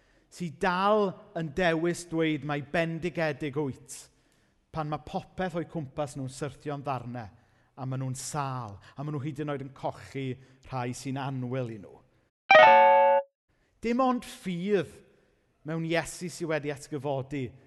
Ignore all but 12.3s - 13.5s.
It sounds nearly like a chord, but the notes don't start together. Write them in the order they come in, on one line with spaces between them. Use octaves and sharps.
G5 D#5 F#5 A5 C#5